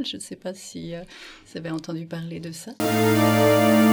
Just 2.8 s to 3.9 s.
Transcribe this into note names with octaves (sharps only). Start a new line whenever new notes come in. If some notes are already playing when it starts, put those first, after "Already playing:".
Already playing: A2 A3 D#4 F5
D5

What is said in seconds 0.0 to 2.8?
Je ne sais pas si euh, vous avez entendu parler de ça.